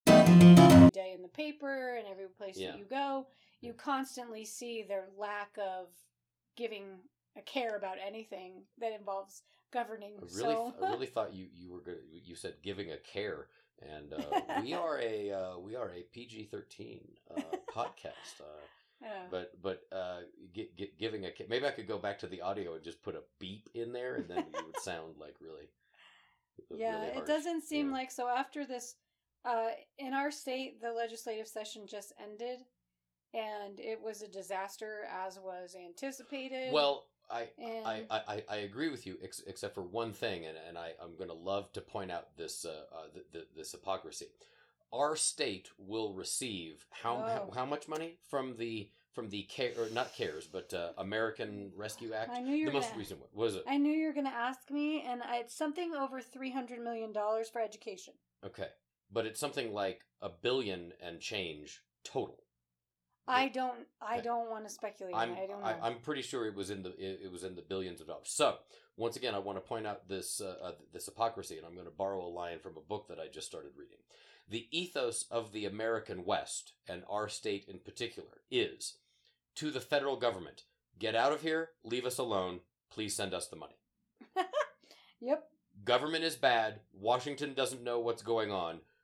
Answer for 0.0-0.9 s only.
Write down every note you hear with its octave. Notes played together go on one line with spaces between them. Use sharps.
E2 G3 A3 B3 D#4
F3
F3
C#3 E4 F4
F2 G#2 F3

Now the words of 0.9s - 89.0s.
day in the paper and every place Yeah. that you go. You constantly see their lack of giving care about anything that involves governing. I really, so I really thought you you were good. You said giving a care, and uh, we are a uh, we are a PG thirteen uh, podcast. Uh, yeah. but but uh, gi- gi- giving a maybe I could go back to the audio and just put a beep in there, and then you would sound like really. yeah, really it doesn't seem like so after this uh in our state the legislative session just ended and it was a disaster as was anticipated. Well, I and I, I, I- agree with you, ex- except for one thing, and, and I, I'm going to love to point out this uh, uh, th- th- this hypocrisy. Our state will receive how, how Oh. how much money from the from the care or not cares, but uh, American Rescue Act, I knew you the most gonna- recent one. was it? I knew you were going to ask me, and I- it's something over three hundred million dollars for education. Okay, but it's something like a billion and change total. I don't. I Okay. don't want to speculate. I'm I don't know. I, I'm pretty sure it was in the it, it was in the billions of dollars. So once again, I want to point out this uh, uh, this hypocrisy, and I'm going to borrow a line from a book that I just started reading. The ethos of the American West and our state in particular is to the federal government: get out of here, leave us alone, please send us the money. yep. Government is bad. Washington doesn't know what's going on.